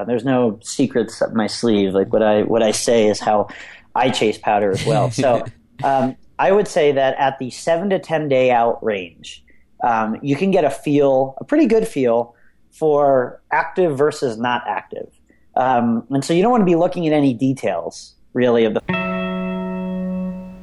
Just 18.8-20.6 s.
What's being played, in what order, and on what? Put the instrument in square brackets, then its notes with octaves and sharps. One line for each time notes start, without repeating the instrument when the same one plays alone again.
[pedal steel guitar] F#3 E5